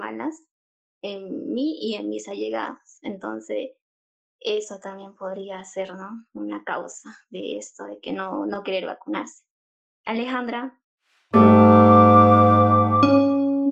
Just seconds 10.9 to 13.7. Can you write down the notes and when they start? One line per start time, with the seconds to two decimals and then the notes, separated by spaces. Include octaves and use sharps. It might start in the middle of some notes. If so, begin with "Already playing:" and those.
11.34 G#2 G3 A3 D6
13.03 C#4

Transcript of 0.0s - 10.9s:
malas en mí y en mis allegados. Entonces, eso también podría ser ¿no? una causa de esto, de que no, no querer vacunarse. Alejandra,